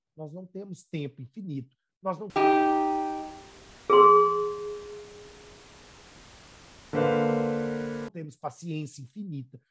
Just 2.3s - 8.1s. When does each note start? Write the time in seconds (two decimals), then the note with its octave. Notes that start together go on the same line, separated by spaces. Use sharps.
2.36 D#4 G4
3.90 G#4 C6
6.93 D3 A#3 B4 C5 F5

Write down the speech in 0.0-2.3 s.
nós não temos tempo infinito nós não